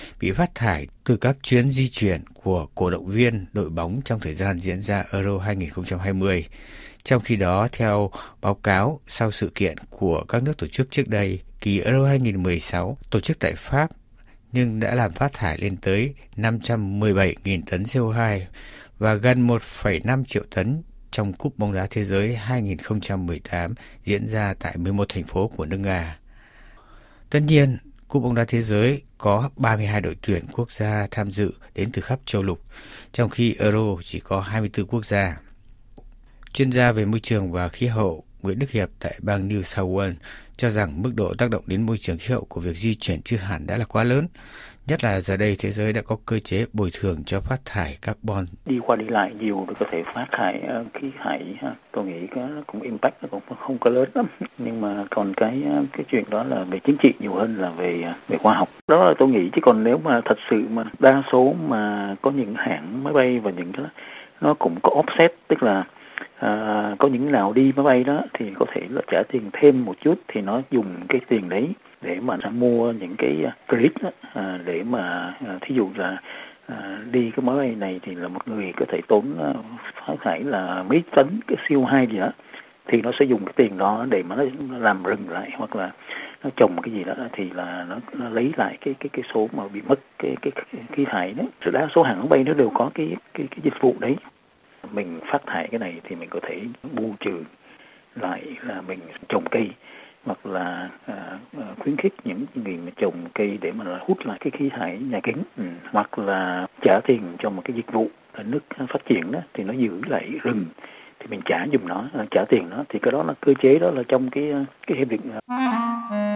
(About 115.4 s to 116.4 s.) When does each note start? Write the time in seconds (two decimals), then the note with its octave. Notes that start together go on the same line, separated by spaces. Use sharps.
115.50 B3
115.57 C4
115.67 B3
115.71 A3
115.75 A#3
116.10 G#3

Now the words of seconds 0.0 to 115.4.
bị phát thải từ các chuyến di chuyển của cổ động viên đội bóng trong thời gian diễn ra Euro 2020. Trong khi đó, theo báo cáo sau sự kiện của các nước tổ chức trước đây, kỳ Euro 2016 tổ chức tại Pháp nhưng đã làm phát thải lên tới 517.000 tấn CO2 và gần 1,5 triệu tấn trong Cúp bóng đá thế giới 2018 diễn ra tại 11 thành phố của nước Nga. Tất nhiên, Cúp bóng đá thế giới có 32 đội tuyển quốc gia tham dự đến từ khắp châu lục, trong khi Euro chỉ có 24 quốc gia. Chuyên gia về môi trường và khí hậu Nguyễn Đức Hiệp tại bang New South Wales cho rằng mức độ tác động đến môi trường khí hậu của việc di chuyển chưa hẳn đã là quá lớn. Nhất là giờ đây thế giới đã có cơ chế bồi thường cho phát thải carbon. Đi qua đi lại nhiều thì có thể phát thải ờ, khí thải tôi nghĩ cái cũng impact nó cũng không có lớn lắm. Nhưng mà còn cái ờ, cái chuyện đó là về chính trị nhiều hơn là về ờ, về khoa học. Đó là tôi nghĩ chứ còn nếu mà thật sự mà đa số mà có những hãng máy bay và những cái nó cũng có offset, tức là à, có những nào đi máy bay đó thì có thể là trả tiền thêm một chút thì nó dùng cái tiền đấy để mà mua những cái à, credit đó, à, để mà à, thí dụ là à, đi cái máy bay này thì là một người có thể tốn à, phát thải là mấy tấn cái CO2 gì đó thì nó sẽ dùng cái tiền đó để mà nó làm rừng lại hoặc là nó trồng cái gì đó thì là nó, nó lấy lại cái cái cái số mà bị mất cái cái khí thải đấy. Đa số hàng máy bay nó đều có cái cái cái dịch vụ đấy. Mình phát thải cái này thì mình có thể bù trừ lại là mình trồng cây hoặc là à, à khuyến khích những người mà trồng cây để mà hút lại cái khí thải nhà kính. Ừ. hoặc là trả tiền cho một cái dịch vụ ở nước phát triển đó thì nó giữ lại rừng thì mình trả dùng nó à, trả tiền nó. Thì cái đó là cơ chế đó là trong cái à, cái hiệp định